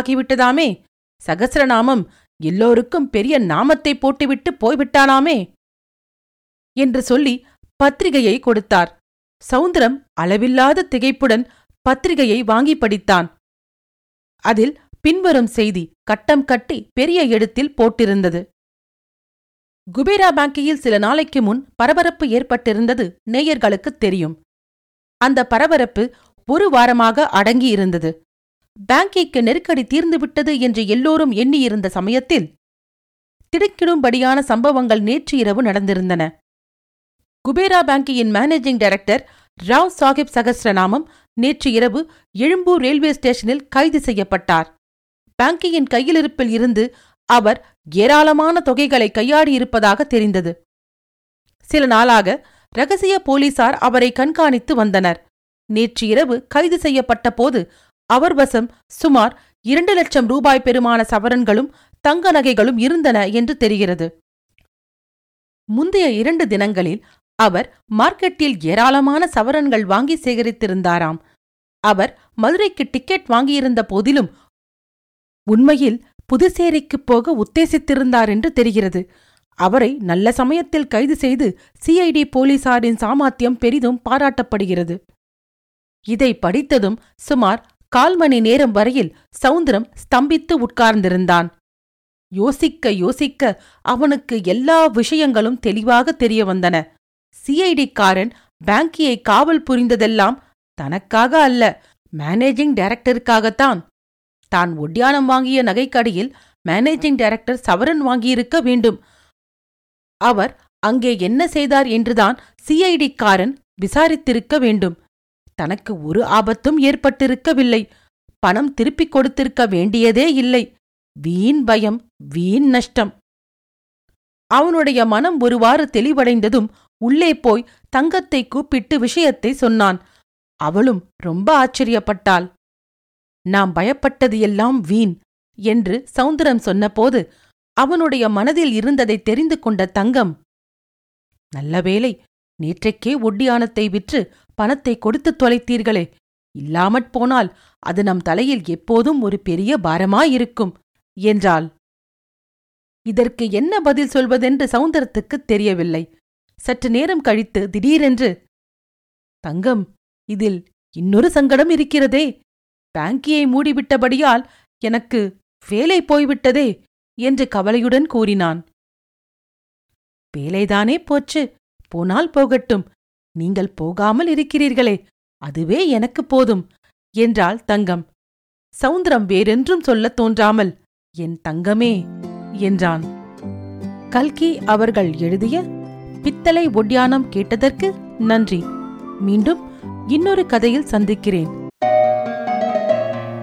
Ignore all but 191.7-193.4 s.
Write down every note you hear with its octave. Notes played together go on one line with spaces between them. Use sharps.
A#2 D#5 F#5
A#3
A#3
G#3 F#5
E5
G#3
D#5
A#2 C#5 E5
A#2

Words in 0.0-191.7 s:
ஆகிவிட்டதாமே? சகசிரநாமம் எல்லோருக்கும் பெரிய நாமத்தை போட்டுவிட்டு போய்விட்டானாமே? என்று சொல்லி பத்திரிகையை கொடுத்தார். சவுந்தரம் அளவில்லாத திகைப்புடன் பத்திரிகையை வாங்கி படித்தான். அதில் பின்வரும் செய்தி கட்டம் கட்டி பெரிய எழுத்தில் போட்டிருந்தது. குபேரா பேங்கியில் சில நாளைக்கு முன் பரபரப்பு ஏற்பட்டிருந்தது நேயர்களுக்குத் தெரியும். அந்த பரபரப்பு ஒரு வாரமாக அடங்கியிருந்தது. பேங்கிக்கு நெருக்கடி தீர்ந்துவிட்டது என்று எல்லோரும் எண்ணியிருந்த சமயத்தில் திடுக்கிடும்படியான சம்பவங்கள் நேற்று இரவு நடந்திருந்தன. குபேரா பேங்கியின் மேனேஜிங் டைரக்டர் ராவ் சாஹிப் சகஸ்ரநாமம் நேற்று இரவு எழும்பூர் ரயில்வே ஸ்டேஷனில் கைது செய்யப்பட்டார். பேங்கியின் கையிலிருப்பில் இருந்து அவர் ஏராளமான தொகைகளை கையாடியிருப்பதாக தெரிந்தது. சில நாளாக ரகசிய போலீசார் அவரை கண்காணித்து வந்தனர். நேற்று இரவு கைது செய்யப்பட்ட போது அவர் வசம் சுமார் இரண்டு லட்சம் ரூபாய் பெருமான சவரன்களும் தங்க நகைகளும் இருந்தன என்று தெரிகிறது. முந்தைய இரண்டு தினங்களில் அவர் மார்க்கெட்டில் ஏராளமான சவரன்கள் வாங்கி சேகரித்திருந்தாராம். அவர் மதுரைக்கு டிக்கெட் வாங்கியிருந்த போதிலும் உண்மையில் புதுச்சேரிக்குப் போக உத்தேசித்திருந்தார் என்று தெரிகிறது. அவரை நல்ல சமயத்தில் கைது செய்து சிஐடி போலீசாரின் சாமர்த்தியம் பெரிதும் பாராட்டப்படுகிறது. இதை படித்ததும் சுமார் கால் மணி நேரம் வரையில் சவுந்தரம் ஸ்தம்பித்து உட்கார்ந்திருந்தான். யோசிக்க யோசிக்க அவனுக்கு எல்லா விஷயங்களும் தெளிவாக தெரிய வந்தன. சிஐடிக்காரன் பேங்கியை காவல் புரிந்ததெல்லாம் தனக்காக அல்ல மேனேஜிங் டைரக்டருக்காகத்தான். தான் ஒட்டியானம் வாங்கிய நகைக்கடையில் மேனேஜிங் டைரக்டர் சவரன் வாங்கியிருக்க வேண்டும். அவர் அங்கே என்ன செய்தார் என்றுதான் சிஐடிக்காரன் விசாரித்திருக்க வேண்டும். தனக்கு ஒரு ஆபத்தும் ஏற்பட்டிருக்கவில்லை. பணம் திருப்பிக் கொடுத்திருக்க வேண்டியதே இல்லை. வீண் பயம் வீண் நஷ்டம். அவனுடைய மனம் ஒருவாறு தெளிவடைந்ததும் உள்ளே போய் தங்கத்தை கூப்பிட்டு விஷயத்தை சொன்னான். அவளும் ரொம்ப ஆச்சரியப்பட்டாள். நாம் பயப்பட்டது எல்லாம் வீண் என்று சௌந்தரம் சொன்னபோது அவனுடைய மனதில் இருந்ததை தெரிந்து கொண்ட தங்கம் நல்லவேளை நேற்றைக்கே ஒட்டியானத்தை விற்று பணத்தை கொடுத்து தொலைத்தீர்களே. இல்லாமற் போனால் அது நம் தலையில் எப்போதும் ஒரு பெரிய பாரமாயிருக்கும் என்றாள். இதற்கு என்ன பதில் சொல்வதென்று சௌந்தரத்துக்குத் தெரியவில்லை. சற்று நேரம் கழித்து திடீரென்று தங்கம் இதில் இன்னொரு சங்கடம் இருக்கிறதே. பேங்கியை மூடிவிட்டபடியால் எனக்கு வேலை போய்விட்டதே என்று கவலையுடன் கூறினான். வேலைதானே போச்சு போனால் போகட்டும். நீங்கள் போகாமல் இருக்கிறீர்களே அதுவே எனக்கு போதும் என்றாள் தங்கம். சவுந்தரம் வேறென்றும் சொல்லத் தோன்றாமல் என் தங்கமே என்றான். கல்கி அவர்கள் எழுதிய பித்தளை ஒட்டியானம் கேட்டதற்கு நன்றி. மீண்டும் இன்னொரு கதையில் சந்திக்கிறேன்.